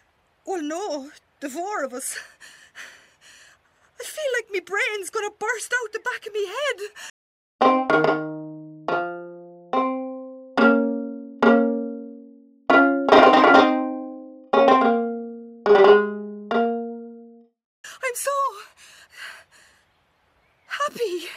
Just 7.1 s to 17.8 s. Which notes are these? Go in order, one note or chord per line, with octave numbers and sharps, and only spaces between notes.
C4 D#4
D#3
D#3
F3
C4
A#3 C#4
A#3 C#4
C#4 F4
C#4
C4 D#4
F4
C4 D#4
C4 D#4
C#4 F4
C4 D#4
A#3 C#4
C4
A#3
G#3
G3
G#3
A#3